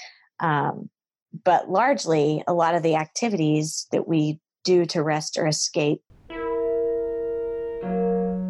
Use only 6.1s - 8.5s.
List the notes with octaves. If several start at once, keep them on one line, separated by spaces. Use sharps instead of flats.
E4 A#4
F#3 A#3